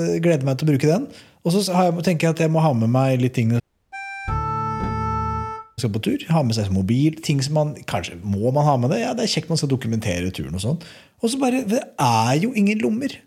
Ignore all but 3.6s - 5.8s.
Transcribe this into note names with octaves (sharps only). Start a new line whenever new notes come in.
G5
D2 A2 A4
D#2 A2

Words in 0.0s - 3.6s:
glede meg til å bruke den. Og så har jeg, tenker jeg at jeg må ha med meg litt ting når